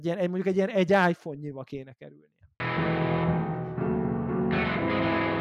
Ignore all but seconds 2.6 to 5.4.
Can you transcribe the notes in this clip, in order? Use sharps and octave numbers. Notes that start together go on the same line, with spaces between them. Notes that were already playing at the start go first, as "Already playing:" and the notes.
Already playing: E1 E3 G#3
E2 D#3 A3 D#4
E1
E2 D#3 A3 D#4
E1
D#2 C#3 F#3 A3
E1
D#2 C#3 F#3 A3
A1 F#3 A3
E3 G#3
G#2 E3 C4 E4
E3 G#3
A1 E3 G#3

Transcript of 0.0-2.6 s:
ilyen, mondjuk egy ilyen egy iPhone-nyiba kéne kerülnie,